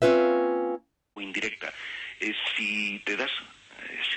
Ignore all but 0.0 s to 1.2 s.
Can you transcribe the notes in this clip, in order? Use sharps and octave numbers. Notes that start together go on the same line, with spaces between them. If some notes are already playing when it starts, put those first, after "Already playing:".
A#3 C4 C#4 F4 B4 E5